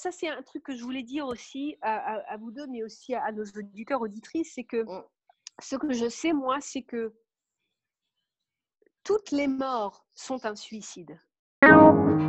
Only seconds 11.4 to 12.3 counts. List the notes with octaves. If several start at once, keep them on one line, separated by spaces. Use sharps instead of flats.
C#4
G#1 F#2 E3 G#3 D#4
D#3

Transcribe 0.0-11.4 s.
ça, c'est un truc que je voulais dire aussi à, à, vous deux, mais aussi à, nos auditeurs, auditrices, c'est que mm. ce que je sais, moi, c'est que toutes les morts sont un suicide.